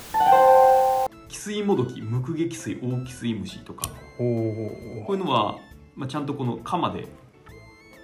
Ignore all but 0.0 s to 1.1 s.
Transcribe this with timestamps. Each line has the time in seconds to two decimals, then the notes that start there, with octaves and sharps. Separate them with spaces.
0.14 A5
0.20 F#5
0.26 G5
0.32 C5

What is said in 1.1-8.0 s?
キスイモドキムクゲキスイオオキスイムシとか。こういうのは、まあ、ちゃんとこのカマで、